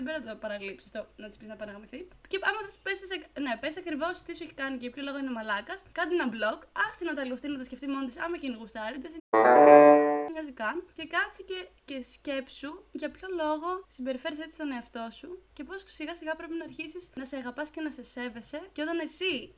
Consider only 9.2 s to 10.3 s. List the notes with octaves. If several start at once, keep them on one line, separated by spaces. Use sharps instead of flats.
A2
B2
D3
D3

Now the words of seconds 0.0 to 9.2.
πρέπει να το παραλείψεις το να της πεις να πάει να γαμηθεί. Και άμα θες πέσει ναι, πες ακριβώς τι σου έχει κάνει και ποιο λόγο είναι μαλάκας, κάντε ένα blog, άστι να τα λουστεί να τα σκεφτεί μόνη της, άμα έχει γουστάρει, δεν σε